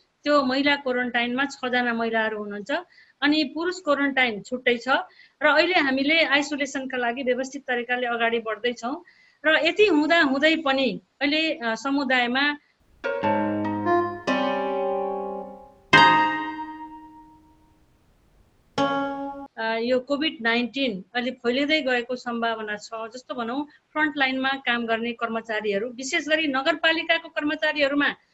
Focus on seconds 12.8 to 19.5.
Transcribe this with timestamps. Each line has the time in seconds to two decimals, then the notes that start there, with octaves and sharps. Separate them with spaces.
13.04 A#4 C5 C#5
13.23 G#2 C#5 A5
13.65 D#4
13.85 F4
14.27 G3 C4 C#4
15.93 D#4 G#4 C5 A#5 C6
18.78 C#4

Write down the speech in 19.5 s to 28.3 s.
यो कोभिड नाइन्टिन अहिले फैलिँदै गएको सम्भावना छ। जस्तो भनौँ फ्रन्ट लाइनमा काम गर्ने कर्मचारीहरू विशेष गरी नगरपालिकाको कर्मचारीहरूमा